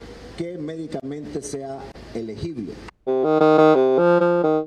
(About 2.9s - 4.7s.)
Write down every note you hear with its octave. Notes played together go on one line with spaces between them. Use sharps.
C3
D#3
D#3
D#3
C3
F3
F3
D#3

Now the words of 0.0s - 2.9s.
que médicamente sea elegible.